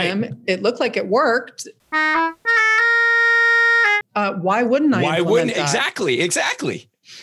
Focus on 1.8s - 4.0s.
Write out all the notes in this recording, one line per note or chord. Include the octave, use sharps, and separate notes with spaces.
D#4
E4
A#4
A4
A#4
G#4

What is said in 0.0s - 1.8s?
him, it looked like it worked.